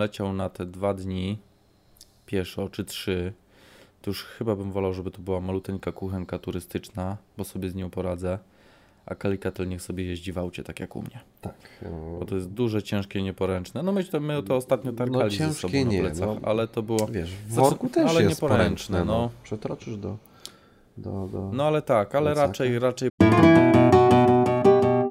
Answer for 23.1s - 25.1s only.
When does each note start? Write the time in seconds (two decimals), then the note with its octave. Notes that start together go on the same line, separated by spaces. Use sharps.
23.20 A2 E4
23.32 F4
23.37 E3
23.43 E4
23.55 B2
23.74 B2
23.92 B2 F#4
24.11 B2
24.28 B2
24.46 B2
24.64 B2 G4
24.82 B2